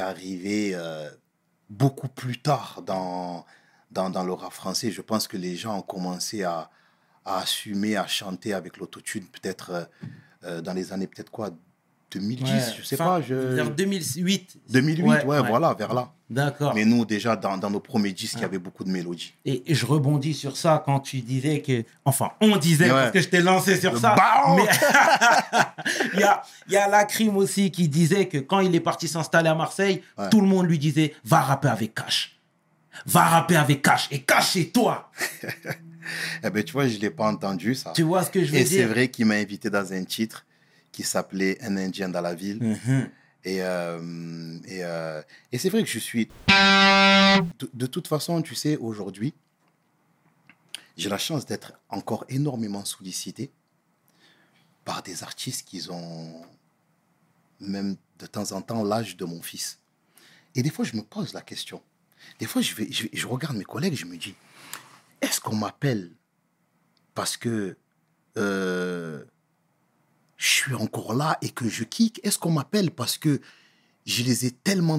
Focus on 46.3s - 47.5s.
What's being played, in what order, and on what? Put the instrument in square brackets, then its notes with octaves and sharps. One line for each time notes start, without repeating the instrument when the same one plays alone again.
[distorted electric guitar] G3